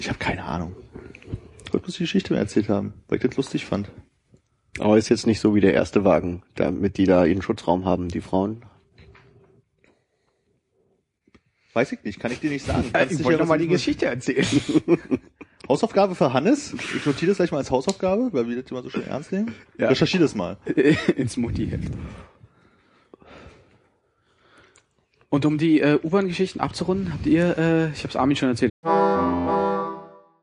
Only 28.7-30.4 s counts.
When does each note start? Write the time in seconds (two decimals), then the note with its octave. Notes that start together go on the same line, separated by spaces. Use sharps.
28.85 E3 G3
29.15 F2
29.45 E3 G3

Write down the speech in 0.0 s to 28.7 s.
Ich habe keine Ahnung. Ich wollte bloß die Geschichte mir erzählt haben, weil ich das lustig fand. Aber ist jetzt nicht so wie der erste Wagen, damit die da ihren Schutzraum haben, die Frauen. Weiß ich nicht, kann ich dir nicht sagen. Kannst ich dich wollte ja noch mal die Geschichte erzählen. Hausaufgabe für Hannes. Ich notiere das gleich mal als Hausaufgabe, weil wir das immer so schön ernst nehmen. Ja. Recherchiere das mal. Ins Mutti-Heft. Und um die äh, U-Bahn-Geschichten abzurunden, habt ihr, äh, ich habe es Armin schon erzählt,